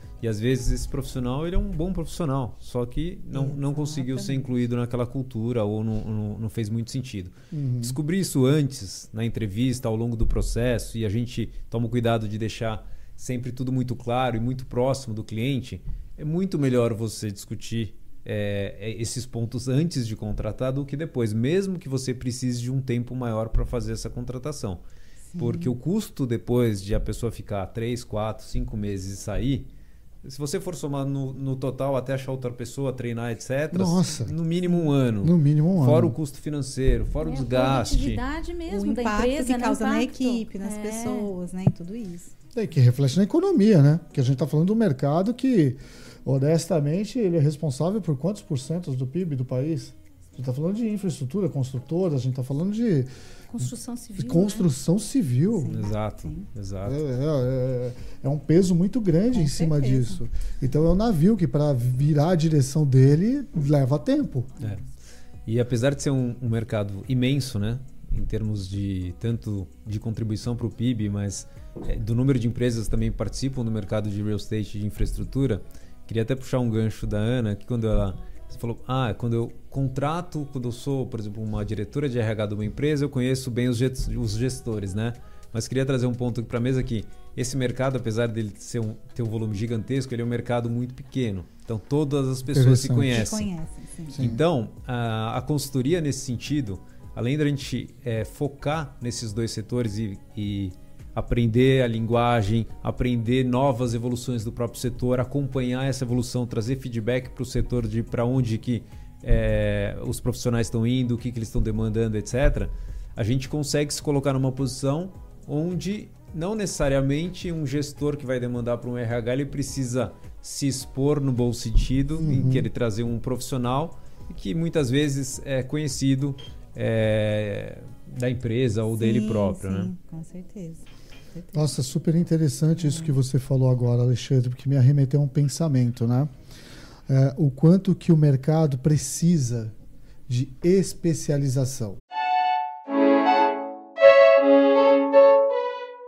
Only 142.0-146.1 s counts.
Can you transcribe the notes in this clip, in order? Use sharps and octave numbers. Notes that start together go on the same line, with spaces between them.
F#5 A5
A3 C#4 E4 G#4
F#5 A5
C#5 E5
C#4 G#4
A4 C#5
A4 C#5
B4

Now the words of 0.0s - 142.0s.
E às vezes esse profissional ele é um bom profissional, só que não, não conseguiu ser incluído naquela cultura ou não, não, não fez muito sentido. Uhum. Descobrir isso antes, na entrevista, ao longo do processo, e a gente toma cuidado de deixar sempre tudo muito claro e muito próximo do cliente, é muito melhor você discutir é, é, esses pontos antes de contratar do que depois, mesmo que você precise de um tempo maior para fazer essa contratação. Sim. Porque o custo depois de a pessoa ficar 3, 4, 5 meses e sair, se você for somar no, no, total até achar outra pessoa, treinar, etc., Nossa. no mínimo um ano. No mínimo um fora ano. o custo financeiro, fora é, o desgaste. A mesmo o da impacto empresa, que né? causa na equipe, nas é. pessoas, né? Em tudo isso. Que reflete na economia, né? Que a gente está falando do mercado que, honestamente, ele é responsável por quantos porcentos do PIB do país? A gente está falando de infraestrutura, construtoras, a gente está falando de construção civil. De construção né? civil. Sim. Exato, exato. É, é, é, é, um peso muito grande Com em cima certeza. disso. Então é um navio que para virar a direção dele leva tempo. É. E apesar de ser um, um mercado imenso, né? Em termos de tanto de contribuição para o PIB, mas do número de empresas que também participam do mercado de real estate de infraestrutura. Queria até puxar um gancho da Ana, que quando ela Você falou, ah, quando eu contrato, quando eu sou, por exemplo, uma diretora de RH de uma empresa, eu conheço bem os gestores, né? Mas queria trazer um ponto para a mesa aqui. Esse mercado, apesar dele ser um, ter um volume gigantesco, ele é um mercado muito pequeno. Então todas as pessoas se conhecem. conhecem sim. Sim. Então a, a, consultoria nesse sentido, além da gente é, focar nesses dois setores e, e aprender a linguagem, aprender novas evoluções do próprio setor, acompanhar essa evolução, trazer feedback para o setor de para onde que é, os profissionais estão indo, o que, que eles estão demandando, etc. A gente consegue se colocar numa posição onde não necessariamente um gestor que vai demandar para um RH ele precisa se expor no bom sentido, uhum. em querer trazer um profissional que muitas vezes é conhecido é, da empresa ou sim, dele próprio, sim, né? Com certeza. Nossa, super interessante isso que você falou agora, Alexandre, porque me arremeteu a um pensamento, né? É, o quanto que o mercado precisa de especialização.